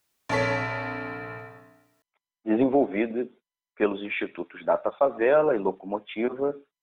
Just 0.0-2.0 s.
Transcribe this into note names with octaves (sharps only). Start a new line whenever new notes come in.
A#1 C3 A4 C#5 B6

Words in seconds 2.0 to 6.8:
desenvolvida pelos institutos Data Favela e Locomotiva